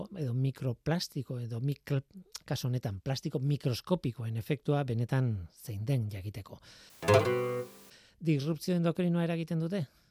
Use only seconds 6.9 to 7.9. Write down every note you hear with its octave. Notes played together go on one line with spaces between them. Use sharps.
E2
G#2
C3
D#3
B2